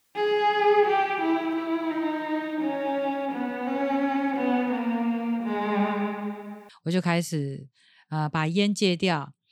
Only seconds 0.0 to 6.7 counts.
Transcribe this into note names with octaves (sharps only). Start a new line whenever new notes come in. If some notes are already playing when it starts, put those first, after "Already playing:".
G#4
G4
E4
E4
D#4
C#4
B3
C#4
B3
A#3
G#3